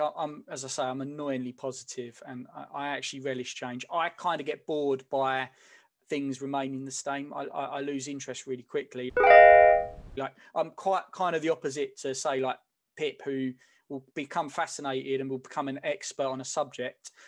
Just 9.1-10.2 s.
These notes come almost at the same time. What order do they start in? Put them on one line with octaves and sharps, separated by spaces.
B4 G#4 G5 F5 D#5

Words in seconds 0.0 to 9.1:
I, am, as I say, I'm annoyingly positive, and I, I actually relish change. I kind of get bored by things remaining the same. I, I, I, lose interest really quickly.